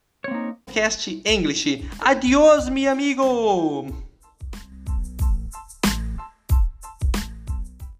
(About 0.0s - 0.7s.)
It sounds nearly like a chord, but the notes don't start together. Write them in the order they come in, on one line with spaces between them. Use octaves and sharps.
C#5 C4 A#3 D#4